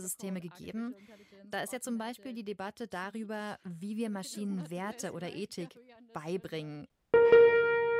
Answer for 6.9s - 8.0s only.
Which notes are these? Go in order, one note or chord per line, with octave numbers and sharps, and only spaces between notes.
A#4
A#4